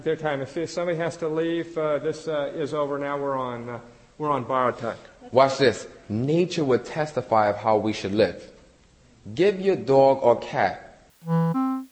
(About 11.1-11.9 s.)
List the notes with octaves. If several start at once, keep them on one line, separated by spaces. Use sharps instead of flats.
E3
C4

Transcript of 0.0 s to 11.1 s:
Their time. If, if somebody has to leave, uh, this uh, is over now. We're on uh, we're on borrowed time. Watch this. Nature would testify of how we should live. Give your dog or cat